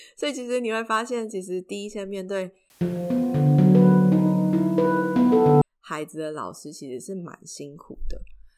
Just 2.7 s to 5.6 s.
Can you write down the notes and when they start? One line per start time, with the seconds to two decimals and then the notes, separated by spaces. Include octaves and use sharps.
2.81 F3
3.10 B3
3.34 D3
3.58 F#3
3.75 B4
4.12 D#4
4.53 E4
4.78 B4
5.16 B3
5.32 A4
5.46 D3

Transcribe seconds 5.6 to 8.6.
孩子的老师其实是蛮辛苦的。